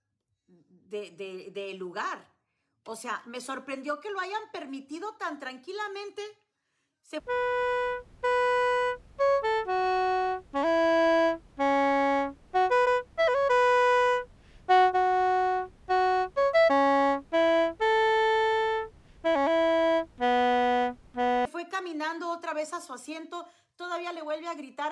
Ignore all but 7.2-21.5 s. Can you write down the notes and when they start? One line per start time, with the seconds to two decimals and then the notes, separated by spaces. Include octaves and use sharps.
7.28 B4
8.24 B4
9.20 C#5
9.43 A4
9.68 F#4
10.54 C#4
10.64 E4
11.59 C#4
12.54 F#4
12.71 B4
12.86 B4
13.18 E5
13.28 B4
13.35 C#5
13.50 B4
14.69 F#4
14.94 F#4
15.89 F#4
16.37 C#5
16.54 E5
16.69 C#4
17.33 E4
17.81 A4
19.25 E4
19.35 C#4
19.47 E4
20.20 B3
21.17 B3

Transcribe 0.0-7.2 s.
de, lugar. O sea, me sorprendió que lo hayan permitido tan tranquilamente. Se